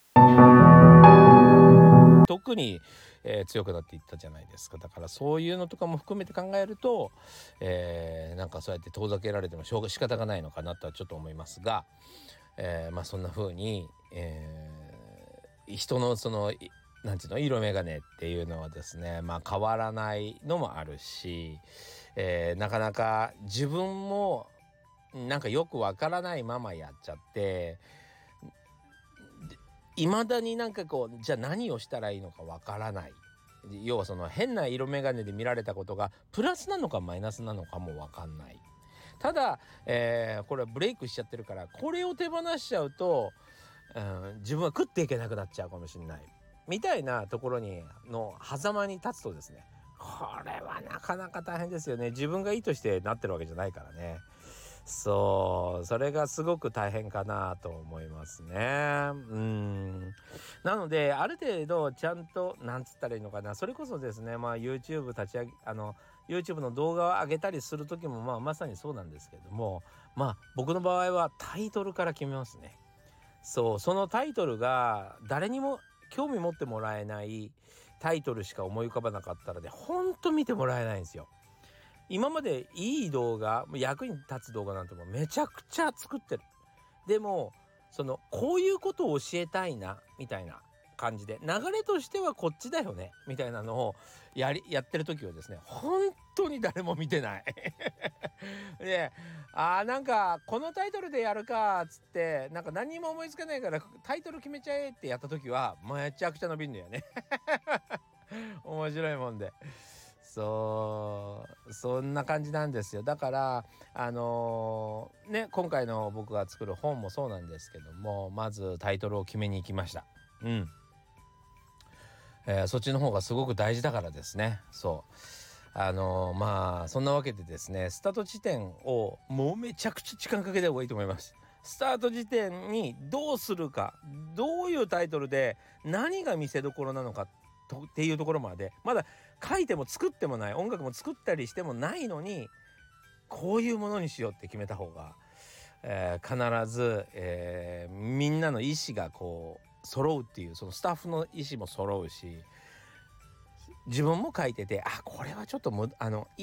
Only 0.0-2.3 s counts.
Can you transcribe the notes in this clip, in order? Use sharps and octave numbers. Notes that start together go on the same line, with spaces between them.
B2 A5
B2
E2
E2
G3 G#5
B2
G3
B2
B2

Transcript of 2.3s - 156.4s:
特に、えー、強くなっていったじゃないですか。だからそういうのとかも含めて考えると、えー、なんかそうやって遠ざけられてもしょうが仕方がないのかなとはちょっと思いますが、えー、まあそんな風に、えー、人のそのなんていうの？色眼鏡っていうのはですねまあ変わらないのもあるし、えー、なかなか自分もなんかよくわからないままやっちゃっていまだになんかこうじゃあ何をしたらいいのかわからない。要はその変な色眼鏡で見られたことがプラスなのかマイナスなのかもわかんない。ただ、えー、これはブレイクしちゃってるからこれを手放しちゃうと、うん、自分は食っていけなくなっちゃうかもしれない。みたいなところにの狭間に立つとですねこれはなかなか大変ですよね。自分が意図してなってるわけじゃないからね。そう。それがすごく大変かなと思いますね。うん。なのである程度ちゃんとなんつったらいいのかな。それこそですねまあ YouTube 立ち上げあの YouTube の動画を上げたりする時もまあまさにそうなんですけども まあ僕の場合はタイトルから決めますね。そう。そのタイトルが誰にも興味持ってもらえないタイトルしか思い浮かばなかったらねほんと見てもらえないんですよ。今までいい動画役に立つ動画なんてもめちゃくちゃ作ってる。でもそのこういうことを教えたいなみたいな感じで。流れとしてはこっちだよね。みたいなのをやりやってる時はですね本当に誰も見てない。であーなんかこのタイトルでやるかっつってなんか何にも思いつかないからタイトル決めちゃえってやった時はめちゃくちゃ伸びんだよね。面白いもんで。そうそんな感じなんですよ。だからあのー、ね今回の僕が作る本もそうなんですけどもまずタイトルを決めに行きました。うん。えー、そっちの方がすごく大事だからですね。そう。あのー、まあそんなわけでですねスタート地点をもうめちゃくちゃ時間かけた方がいいと思います。スタート時点にどうするかどういうタイトルで何が見せどころなのかとっていうところまでまだ書いても作ってもない音楽も作ったりしてもないのにこういうものにしようって決めた方が、えー、必ず、えー、みんなの意思がこう揃うっていうそのスタッフの意思も揃うし自分も書いててあこれはちょっともあの